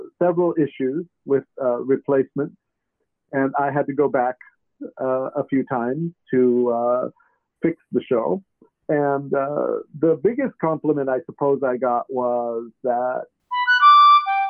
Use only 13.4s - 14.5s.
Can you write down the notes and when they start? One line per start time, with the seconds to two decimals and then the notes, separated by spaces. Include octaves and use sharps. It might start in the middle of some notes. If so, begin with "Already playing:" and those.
13.51 B5
13.67 F#6
13.81 D6
14.26 G5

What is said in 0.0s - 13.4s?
several issues with replacements, and I had to go back a few times to fix the show. And the biggest compliment I suppose I got was that